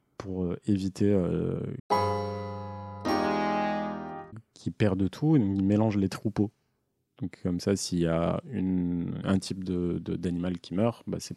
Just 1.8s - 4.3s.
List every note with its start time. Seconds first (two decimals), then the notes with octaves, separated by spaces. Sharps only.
1.90 G2 F3 G#4 B5 C#6
3.05 E2 G#3 D#4 F4 G4 C#6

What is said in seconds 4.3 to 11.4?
qu'ils perdent tout, ils mélangent les troupeaux. Donc comme ça, s'il y a une, un type de, d'animal qui meurt, bah, c'est